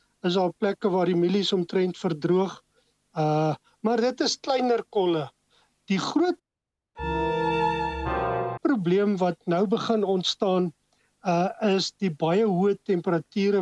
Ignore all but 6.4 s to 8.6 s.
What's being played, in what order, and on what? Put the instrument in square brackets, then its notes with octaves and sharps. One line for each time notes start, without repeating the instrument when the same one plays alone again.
[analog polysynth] C#2 E3 [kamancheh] A#4 [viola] A5
[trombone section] F#2 F3 G3 [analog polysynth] B2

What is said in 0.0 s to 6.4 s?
is daar plekke waar die mielies omtrent verdroog. Uh maar dit is kleiner kolle. Die groot